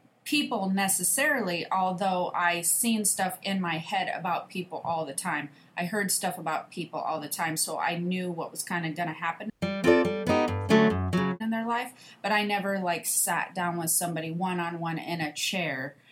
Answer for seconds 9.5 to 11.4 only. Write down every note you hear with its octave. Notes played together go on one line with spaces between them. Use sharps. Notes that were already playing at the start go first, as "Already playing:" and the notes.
G3
C4 F4 A4 D5
G3
B3 D#4 G4
G2
D3 F#3 A3 C#4
F#2
C#3 F#3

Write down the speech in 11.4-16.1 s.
in their life, but I never like sat down with somebody one on one in a chair